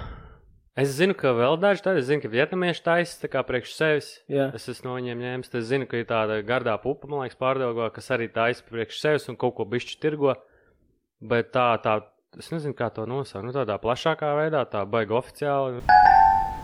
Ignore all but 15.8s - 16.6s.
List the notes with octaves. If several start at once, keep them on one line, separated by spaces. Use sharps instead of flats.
F#5 G#5
G5 A5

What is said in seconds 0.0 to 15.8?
Es zinu, ka vēl daži tādi, es zinu, ka vietnamieši taisa tā kā priekš sevis. Jā. Es esmu no viņiem ņēmis, es zinu, ka ir tāda gardā pupa, man liekas, pārdevā, kas arī taisa priekš sevis un kaut ko bišķi tirgo. Bet tā, tā, es nezinu, kā to nosaukt. Nu, tādā plašākā veidā, tā baigi oficiāli.